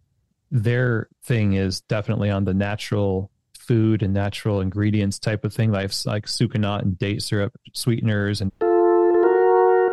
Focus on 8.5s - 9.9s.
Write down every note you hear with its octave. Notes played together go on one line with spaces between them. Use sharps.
F4 A4
A4
F#4 A#4